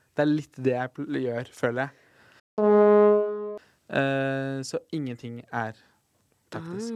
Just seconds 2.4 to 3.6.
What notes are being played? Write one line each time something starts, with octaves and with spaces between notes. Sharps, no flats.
G#3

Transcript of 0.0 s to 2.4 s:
Det er litt det jeg gjør, føler jeg.